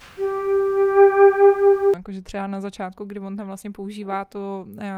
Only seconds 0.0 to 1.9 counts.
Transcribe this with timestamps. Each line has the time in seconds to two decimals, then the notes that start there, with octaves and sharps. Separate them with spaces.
0.18 G4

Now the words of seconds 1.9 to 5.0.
Jakože třeba na začátku, kdy on tam vlastně používá to uh,